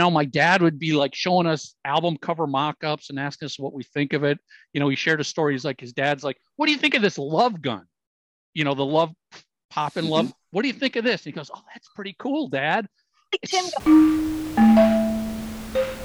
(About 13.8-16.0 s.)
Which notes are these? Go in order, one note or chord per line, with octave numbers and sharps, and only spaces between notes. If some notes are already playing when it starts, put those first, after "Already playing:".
D#4
A3
E5
C5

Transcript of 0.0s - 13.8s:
know, my dad would be like showing us album cover mock-ups and asking us what we think of it." You know, he shared a story. He's like, his dad's like, "What do you think of this love gun?" You know, the love pop and love. Mm-hmm. What do you think of this? And he goes, "Oh, that's pretty cool, Dad." It's Tim, just